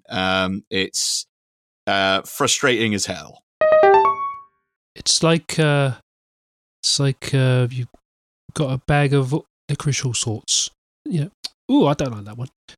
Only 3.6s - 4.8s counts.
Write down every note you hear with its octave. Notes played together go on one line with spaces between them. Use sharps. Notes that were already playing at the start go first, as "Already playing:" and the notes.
D#5
D#5
G4
A5
C#6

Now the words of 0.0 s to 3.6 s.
Um, it's uh, frustrating as hell.